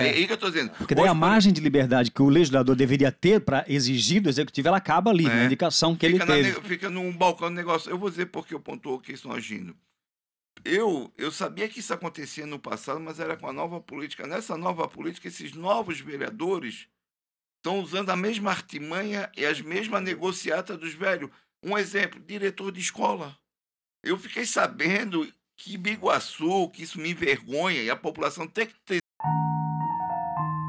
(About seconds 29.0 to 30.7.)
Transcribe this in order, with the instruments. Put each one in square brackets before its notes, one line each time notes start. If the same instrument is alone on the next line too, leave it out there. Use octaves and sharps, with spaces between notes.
[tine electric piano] A5
D#3 A3 C#4 F#5 A#5
F3 A#3 D#4 A#5
A5
F#5
F5 A5
D#3 A#3 D#4 A5 C6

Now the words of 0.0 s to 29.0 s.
É, é aí que eu estou dizendo. Porque daí Hoje, a margem de liberdade que o legislador deveria ter para exigir do executivo, ela acaba ali, é. na indicação que fica ele teve. Na, fica num balcão de negócio. Eu vou dizer porque eu pontuou que estão agindo eu, eu sabia que isso acontecia no passado, mas era com a nova política. Nessa nova política, esses novos vereadores estão usando a mesma artimanha e as mesmas negociatas dos velhos. Um exemplo, diretor de escola. Eu fiquei sabendo que Biguaçu, que isso me envergonha, e a população tem que ter